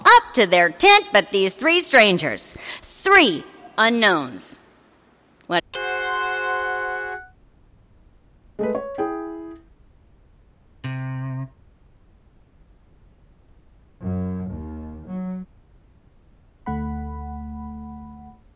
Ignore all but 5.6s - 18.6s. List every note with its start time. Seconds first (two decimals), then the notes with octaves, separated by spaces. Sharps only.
5.75 F#4 G#4 C5 F#5
8.59 G#3 A3 B4
8.75 C#5
8.98 E4 G#4 G5
10.84 C3
14.02 F#2
14.53 D#2
15.07 F#3
16.66 D2 A3 F#5 B5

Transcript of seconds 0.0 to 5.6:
up to their tent but these three strangers? Three unknowns. What